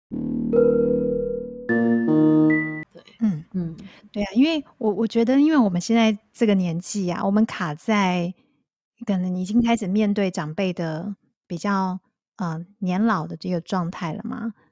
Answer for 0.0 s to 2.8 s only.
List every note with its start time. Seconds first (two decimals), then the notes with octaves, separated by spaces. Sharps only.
0.12 D#1
0.53 A#4 B4
1.69 A#2 A6
2.08 D#3
2.50 B6